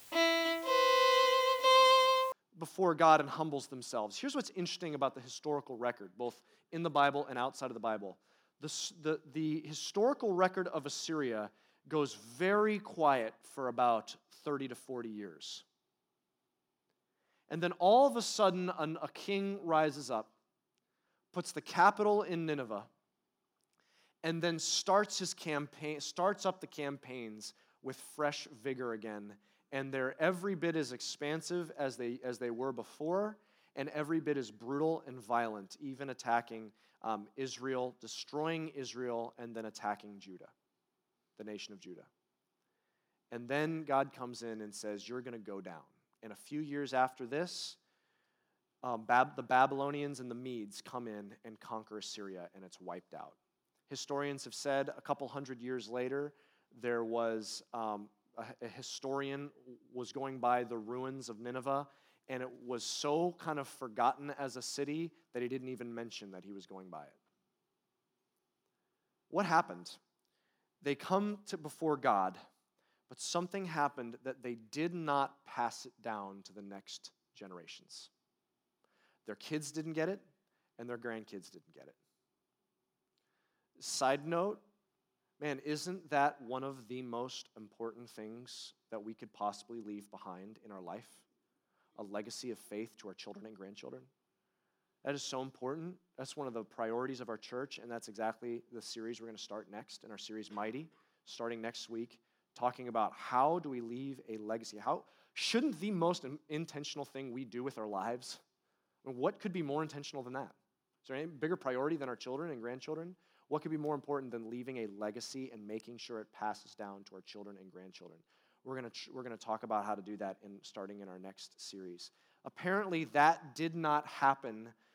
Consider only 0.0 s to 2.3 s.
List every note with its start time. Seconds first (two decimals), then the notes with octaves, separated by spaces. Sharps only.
0.14 E4
0.64 B4 C5
1.61 C5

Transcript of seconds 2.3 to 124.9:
before God and humbles themselves. Here's what's interesting about the historical record, both in the Bible and outside of the Bible. The, the, the historical record of Assyria goes very quiet for about 30 to 40 years. And then all of a sudden, an, a king rises up, puts the capital in Nineveh, and then starts his campaign, starts up the campaigns with fresh vigor again. And they're every bit as expansive as they, as they were before, and every bit as brutal and violent, even attacking um, Israel, destroying Israel, and then attacking Judah, the nation of Judah. And then God comes in and says, You're going to go down. And a few years after this, um, Bab- the Babylonians and the Medes come in and conquer Assyria, and it's wiped out. Historians have said a couple hundred years later, there was um, a, historian was going by the ruins of Nineveh, and it was so kind of forgotten as a city that he didn't even mention that he was going by it. What happened? They come to before God, but something happened that they did not pass it down to the next generations. Their kids didn't get it, and their grandkids didn't get it. Side note, man, isn't that one of the most important things that we could possibly leave behind in our life? A legacy of faith to our children and grandchildren? That is so important. That's one of the priorities of our church, and that's exactly the series we're going to start next in our series Mighty, starting next week, talking about how do we leave a legacy? How shouldn't the most intentional thing we do with our lives? What could be more intentional than that? Is there any bigger priority than our children and grandchildren? What could be more important than leaving a legacy and making sure it passes down to our children and grandchildren? We're going to we're going to talk about how to do that in starting in our next series. Apparently, that did not happen